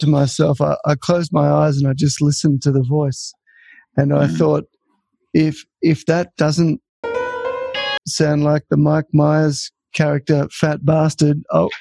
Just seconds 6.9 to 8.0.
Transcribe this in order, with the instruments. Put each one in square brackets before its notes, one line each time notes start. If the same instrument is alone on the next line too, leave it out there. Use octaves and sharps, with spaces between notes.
[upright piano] A#4
B4
C5
[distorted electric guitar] G#4 [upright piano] C#5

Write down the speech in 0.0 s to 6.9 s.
to myself, I, I, closed my eyes and I just listened to the voice. And I mm. thought, if if that doesn't